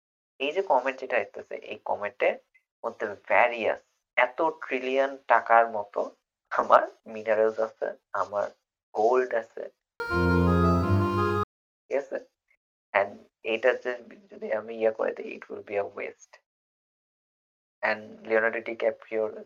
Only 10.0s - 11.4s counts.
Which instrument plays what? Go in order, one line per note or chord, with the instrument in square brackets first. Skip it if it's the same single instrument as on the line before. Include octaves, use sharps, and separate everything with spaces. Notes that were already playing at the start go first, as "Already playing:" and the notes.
Already playing: [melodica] A#4
[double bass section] F2 [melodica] F4
[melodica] F4
G#4
E5
[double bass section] G2 [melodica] F4
[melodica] F4
G#4